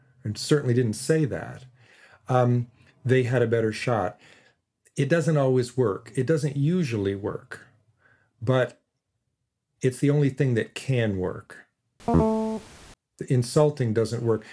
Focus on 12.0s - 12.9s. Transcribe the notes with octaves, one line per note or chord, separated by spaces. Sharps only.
A#3
E2
A3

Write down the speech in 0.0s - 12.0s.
and certainly didn't say that, um, they had a better shot. It doesn't always work. It doesn't usually work, but it's the only thing that can work.